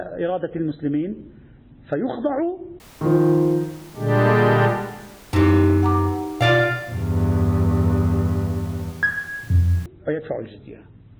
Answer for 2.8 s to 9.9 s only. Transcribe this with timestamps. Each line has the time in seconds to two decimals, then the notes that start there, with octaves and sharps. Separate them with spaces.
3.01 D#3 F3
3.96 A#2 D3 G3 G#3 D4 G4
5.33 F#2 C3 E3 G3 B3 D#4 G4
5.83 F#5 A#5 D6
6.41 B2 F4 D5 F5
6.90 E2 G2
9.03 G#6
9.50 F2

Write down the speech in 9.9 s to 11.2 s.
ويدفعوا الجزية.